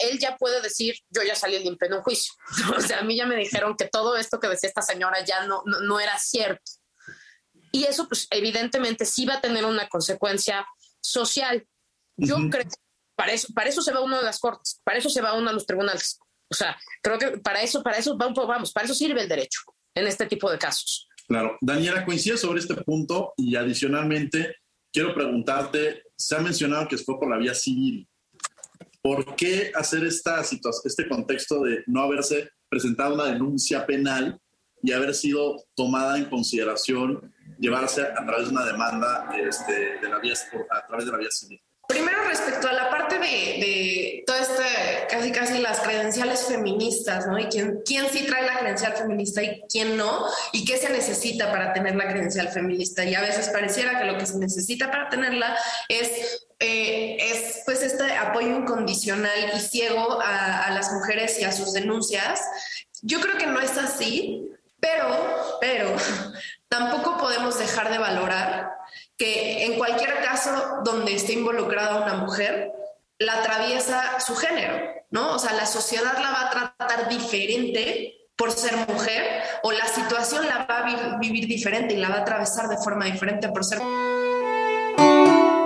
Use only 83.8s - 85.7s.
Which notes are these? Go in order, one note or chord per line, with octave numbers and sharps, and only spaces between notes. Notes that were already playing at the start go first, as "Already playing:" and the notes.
Already playing: B3
B4
A4
D4 F#4
E4